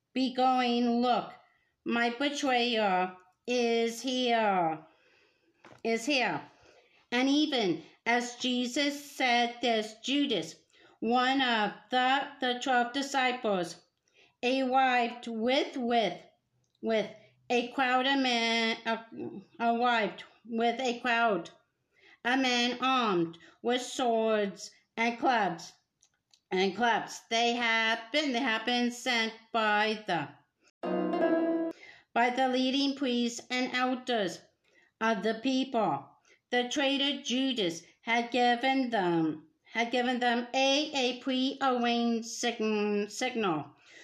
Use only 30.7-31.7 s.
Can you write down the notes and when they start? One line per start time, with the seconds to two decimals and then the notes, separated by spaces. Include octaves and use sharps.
30.83 F#3 B3 D#4 F4
31.13 F4
31.21 E4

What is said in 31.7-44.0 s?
by the leading priests and elders of the people. The traitor Judas had given them had given them a, a pre-arranged signal.